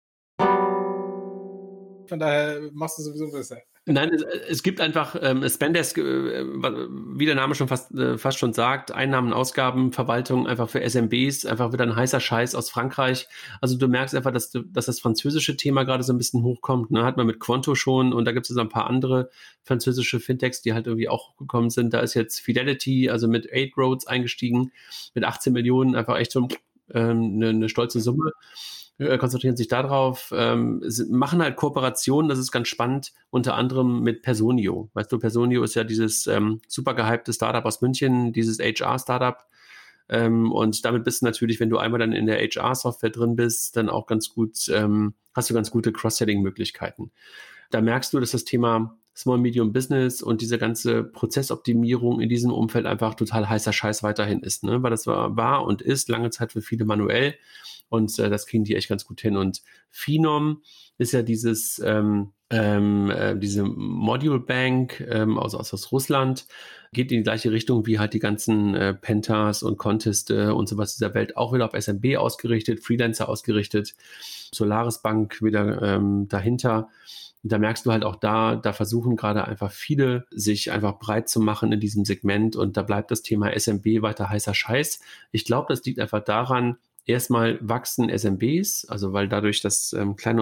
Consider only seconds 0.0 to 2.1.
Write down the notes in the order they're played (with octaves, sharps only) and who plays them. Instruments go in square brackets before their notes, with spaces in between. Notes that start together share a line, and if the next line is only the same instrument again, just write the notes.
[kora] F#3 G3 B3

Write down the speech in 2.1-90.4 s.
Von daher machst du sowieso besser. Nein, es, es gibt einfach ähm, Spendesk, äh, wie der Name schon fast, äh, fast schon sagt, Einnahmen, Ausgaben, Verwaltung einfach für SMBs, einfach wieder ein heißer Scheiß aus Frankreich. Also du merkst einfach, dass, du, dass das französische Thema gerade so ein bisschen hochkommt. Ne? Hat man mit Quanto schon und da gibt es ein paar andere französische Fintechs, die halt irgendwie auch gekommen sind. Da ist jetzt Fidelity, also mit Eight Roads eingestiegen, mit 18 Millionen, einfach echt so ähm, eine, eine stolze Summe. Äh, konzentrieren sich darauf, ähm, machen halt Kooperationen, das ist ganz spannend, unter anderem mit Personio. Weißt du, Personio ist ja dieses ähm, super gehypte Startup aus München, dieses HR-Startup. Ähm, und damit bist du natürlich, wenn du einmal dann in der HR-Software drin bist, dann auch ganz gut, ähm, hast du ganz gute Cross-Selling-Möglichkeiten. Da merkst du, dass das Thema Small Medium Business und diese ganze Prozessoptimierung in diesem Umfeld einfach total heißer Scheiß weiterhin ist, ne? weil das war, war und ist lange Zeit für viele manuell und äh, das kriegen die echt ganz gut hin. Und Phenom ist ja dieses ähm, ähm, äh, diese Module Bank ähm, aus, aus, aus Russland geht in die gleiche Richtung wie halt die ganzen äh, Pentas und Contest äh, und sowas dieser Welt. Auch wieder auf SMB ausgerichtet, Freelancer ausgerichtet, Solaris Bank wieder ähm, dahinter. Und da merkst du halt auch da, da versuchen gerade einfach viele sich einfach breit zu machen in diesem Segment. Und da bleibt das Thema SMB weiter heißer Scheiß. Ich glaube, das liegt einfach daran, erstmal wachsen SMBs, also weil dadurch das ähm, kleine